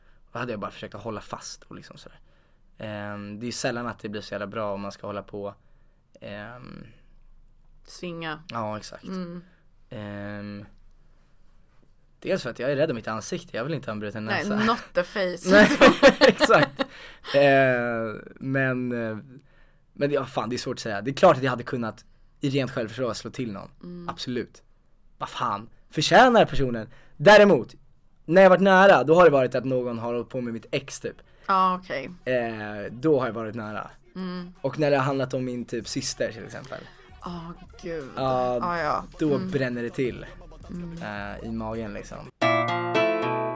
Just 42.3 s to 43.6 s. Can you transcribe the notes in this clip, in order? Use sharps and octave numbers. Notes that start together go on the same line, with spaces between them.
A#2 E4
F3
A3 E4
B2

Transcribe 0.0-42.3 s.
Och då hade jag bara försökt att hålla fast och liksom sådär. Ehm, det är ju sällan att det blir så jävla bra om man ska hålla på, ehm, Svinga. ja exakt. Mm. Dels för att jag är rädd om mitt ansikte, jag vill inte ha en bruten Nej, näsa. not the face. Nej, exakt. Eh, men, eh, men ja, fan det är svårt att säga. Det är klart att jag hade kunnat i rent självförsvar slå till någon. Mm. Absolut. Vad fan, förtjänar personen. Däremot, när jag varit nära, då har det varit att någon har hållit på med mitt ex typ. Ja okej. Eh, då har jag varit nära. Mm. Och när det har handlat om min typ syster till exempel. Åh gud. Ja, Ja, ja. Då Mm. bränner det till. Eh, I magen liksom.